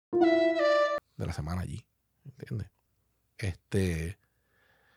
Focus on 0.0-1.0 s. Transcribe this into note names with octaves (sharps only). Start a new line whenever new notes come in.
F4
E4 E5 F#5
E5
D5